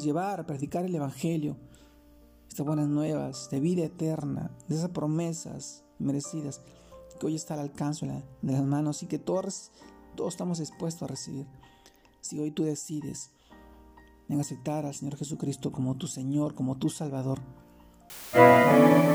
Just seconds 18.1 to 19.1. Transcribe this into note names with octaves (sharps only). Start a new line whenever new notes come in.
B2 C#4 E4 B4 D#5 F5
D3 E3 B3 C#4 A4 D5